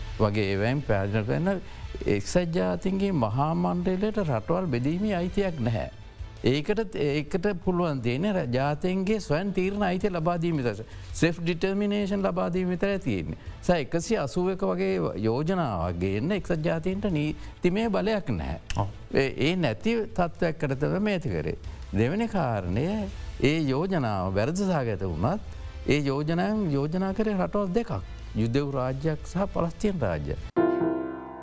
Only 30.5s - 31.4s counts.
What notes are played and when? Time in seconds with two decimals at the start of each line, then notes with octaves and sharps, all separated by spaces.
30.56 C2 F4
30.81 C2